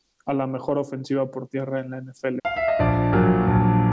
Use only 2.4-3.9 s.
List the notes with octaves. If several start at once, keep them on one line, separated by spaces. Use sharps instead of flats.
F5
E5
D#5
A#1 D5
A#2 F#3 A#3
A#1